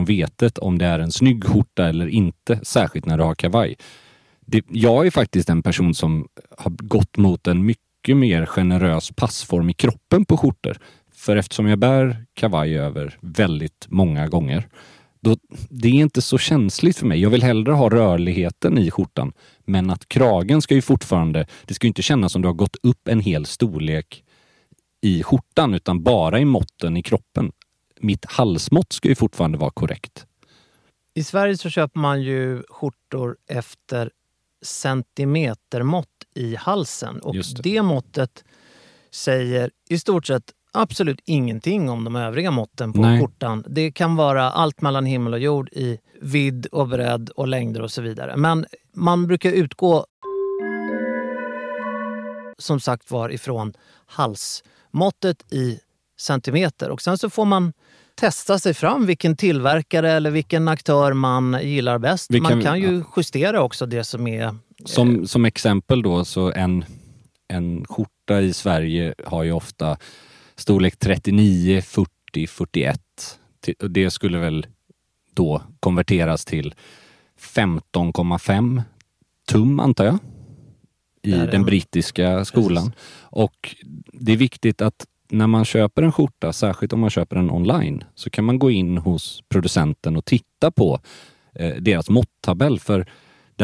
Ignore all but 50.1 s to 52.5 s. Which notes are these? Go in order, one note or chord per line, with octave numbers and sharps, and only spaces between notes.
G4 C6
A3 D#4 F5 B5 G#6
A#3 A4 B4 C5 D5
A3 C6 C#6